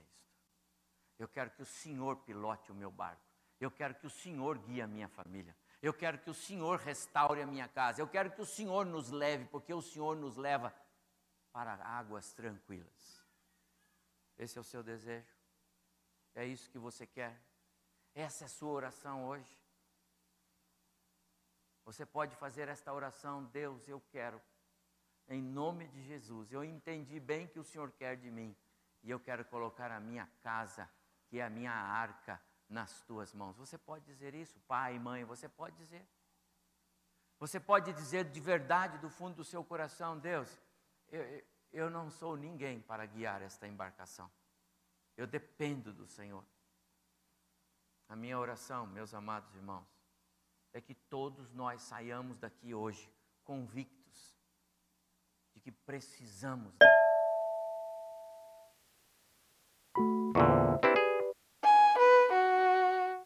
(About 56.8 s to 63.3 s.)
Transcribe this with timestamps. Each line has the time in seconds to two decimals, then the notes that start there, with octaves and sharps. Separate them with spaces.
56.81 D5 E5 A5
59.95 A3 F#4 B5
60.35 E2 A#2 D3 D5 C#6
60.49 C5 E5
60.83 C4 D4 E4 G4 B4 D5
60.96 G#4
61.64 G#5
61.98 B4
62.33 F#4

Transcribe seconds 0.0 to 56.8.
isso. Eu quero que o Senhor pilote o meu barco. Eu quero que o Senhor guie a minha família. Eu quero que o Senhor restaure a minha casa. Eu quero que o Senhor nos leve, porque o Senhor nos leva para águas tranquilas. Esse é o seu desejo? É isso que você quer? Essa é a sua oração hoje? Você pode fazer esta oração, Deus, eu quero, em nome de Jesus. Eu entendi bem que o Senhor quer de mim, e eu quero colocar a minha casa, que é a minha arca, nas tuas mãos. Você pode dizer isso, pai, mãe, você pode dizer. Você pode dizer de verdade, do fundo do seu coração, Deus, eu, eu não sou ninguém para guiar esta embarcação. Eu dependo do Senhor. A minha oração, meus amados irmãos, é que todos nós saiamos daqui hoje convictos de que precisamos